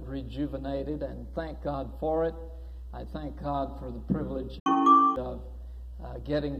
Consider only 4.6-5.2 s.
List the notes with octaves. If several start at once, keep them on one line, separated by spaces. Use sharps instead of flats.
C#4 E4 A4 C#6
D6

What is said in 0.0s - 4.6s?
rejuvenated and thank God for it. I thank God for the privilege